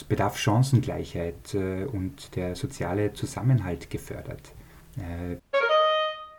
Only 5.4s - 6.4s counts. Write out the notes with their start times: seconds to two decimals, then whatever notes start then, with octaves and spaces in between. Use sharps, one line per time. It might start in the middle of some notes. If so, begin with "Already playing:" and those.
5.53 C#5
5.60 A#4
5.68 D#5